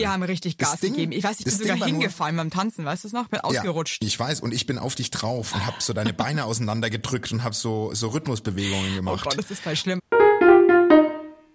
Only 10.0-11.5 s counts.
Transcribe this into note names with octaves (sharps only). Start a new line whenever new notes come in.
A#4
G#4
F4
G4
F4
D#4